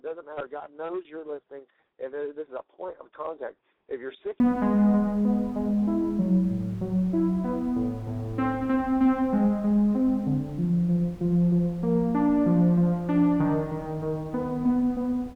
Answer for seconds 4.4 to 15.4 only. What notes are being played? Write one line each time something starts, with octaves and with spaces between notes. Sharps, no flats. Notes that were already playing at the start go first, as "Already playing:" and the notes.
Already playing: B3
G#3
G#3
B3
G#3
E4
F#3
A2
F#3
E4
B3
A2
A2
C4
C4
C4
G#3
G#3
C4
D3
F3
F3
F3
F3
A#3
D4
F3
F3
D4
D#3
D#3
D#3
B3
B3
B3